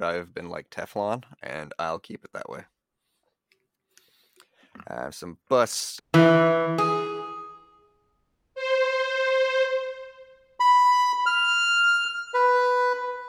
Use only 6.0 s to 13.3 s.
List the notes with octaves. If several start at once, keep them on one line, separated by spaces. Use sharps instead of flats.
E3
G#4
C5
B5
F6
B4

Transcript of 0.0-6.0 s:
I've been like Teflon, and I'll keep it that way. Uh, some busts